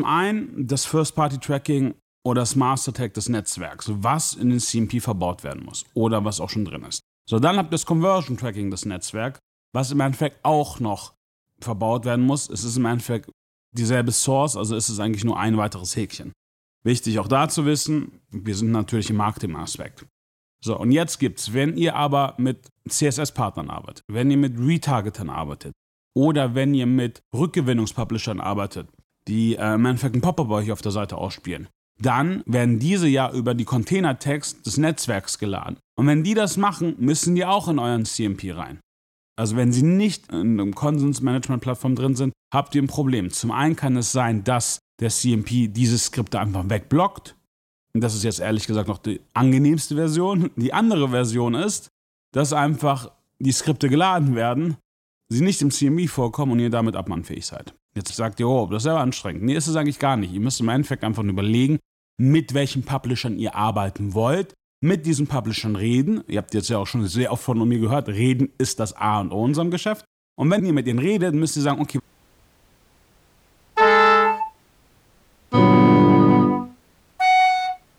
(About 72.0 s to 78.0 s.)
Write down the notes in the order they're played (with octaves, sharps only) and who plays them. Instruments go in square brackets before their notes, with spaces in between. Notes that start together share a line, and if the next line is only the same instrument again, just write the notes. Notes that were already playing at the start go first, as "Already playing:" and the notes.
[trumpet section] G#3 A4 [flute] A5
[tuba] G1 [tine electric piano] A#2 D3 F#3 [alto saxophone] B3
[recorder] F#5